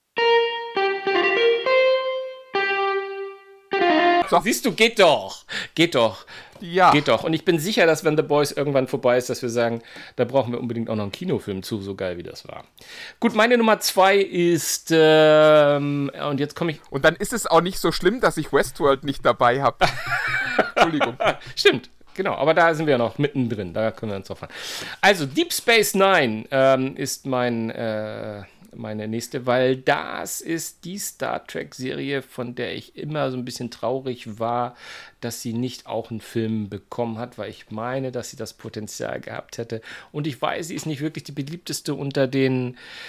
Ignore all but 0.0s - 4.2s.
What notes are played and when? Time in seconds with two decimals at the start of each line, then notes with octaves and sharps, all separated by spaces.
0.18 A#4
0.77 G4
1.07 G4
1.15 F4
1.23 G4
1.37 A#4
1.66 C5
2.55 G4
3.73 G4
3.81 F4
3.90 D#4
3.98 F4